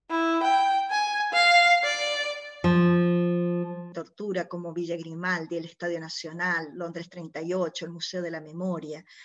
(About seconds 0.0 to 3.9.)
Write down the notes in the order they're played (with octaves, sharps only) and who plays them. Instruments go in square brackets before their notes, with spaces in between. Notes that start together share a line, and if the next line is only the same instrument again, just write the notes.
[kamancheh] E4
G5
G#5
F5
D5
[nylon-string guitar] F3